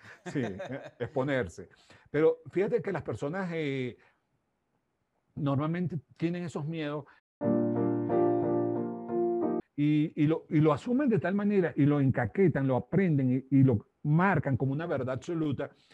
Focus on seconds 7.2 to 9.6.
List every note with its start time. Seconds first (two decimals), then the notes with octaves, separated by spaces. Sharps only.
7.41 A#2 G3 A#3 D4
7.75 A#2 G3 A#3 D4
8.09 A#2 F3 A#3 D4 G4
8.42 A#2 F3 A#3 D4 G4
8.75 F3 A#3 F4
9.09 F3 A#3 F4
9.41 F3 A#3 D#4 G4